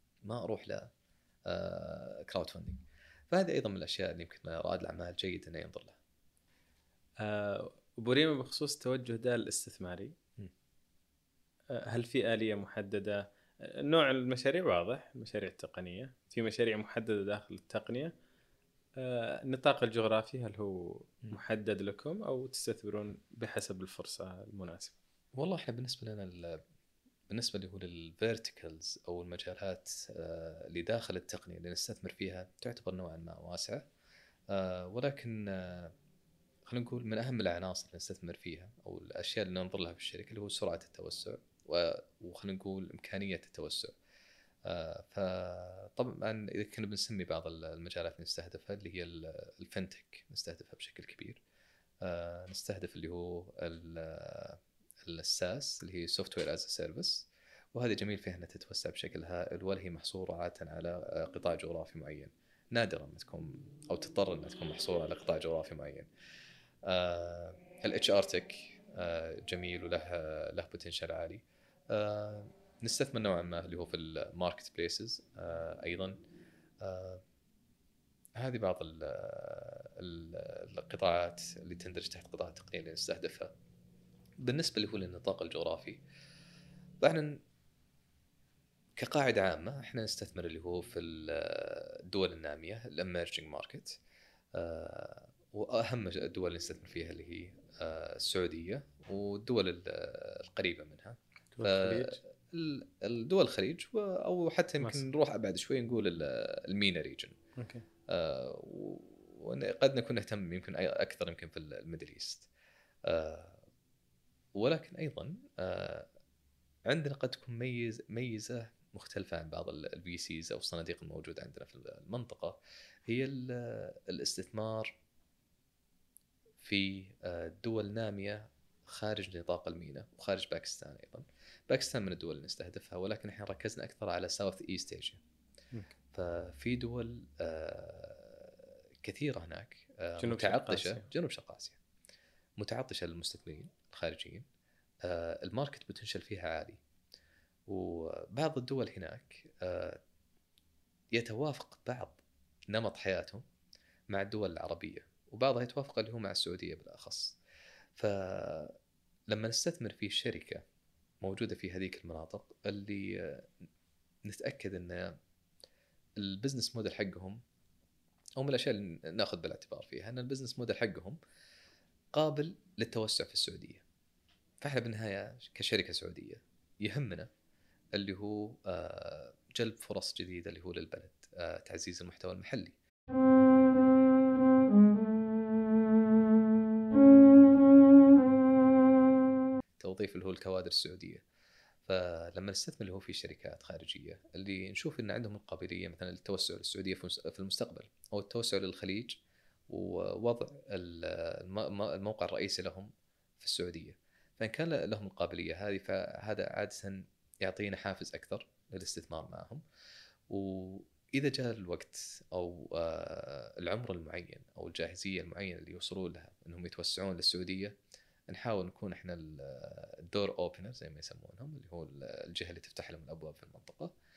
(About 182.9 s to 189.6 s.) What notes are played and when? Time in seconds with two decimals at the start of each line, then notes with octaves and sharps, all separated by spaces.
183.12 C4
183.76 C4
184.39 C4
184.72 G#3
185.04 A3
186.94 C#4
187.58 C#4
188.22 C4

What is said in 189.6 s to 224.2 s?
توظيف اللي هو الكوادر السعودية. فلما نستثمر اللي هو في شركات خارجية اللي نشوف إن عندهم القابلية مثلا للتوسع للسعودية في المس- في المستقبل أو التوسع للخليج ووضع ال- الم- الموقع الرئيسي لهم في السعودية. فإن كان لهم القابلية هذه فهذا عادة يعطينا حافز أكثر للاستثمار معهم. وإذا جاء الوقت أو آه، العمر المعين أو الجاهزية المعينة اللي يوصلون لها إنهم يتوسعون للسعودية نحاول نكون إحنا ال- الدور اوبنر زي ما يسمونهم اللي هو الجهة اللي تفتح لهم الابواب في المنطقة.